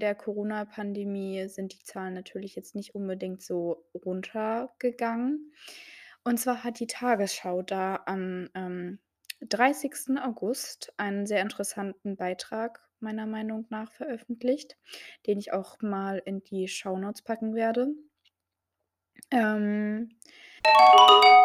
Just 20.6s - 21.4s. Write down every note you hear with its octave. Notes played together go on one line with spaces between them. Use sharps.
D#5 A5
C#6
F#5
C#6
G#4 B5
G#4 D#6
F#5 D#6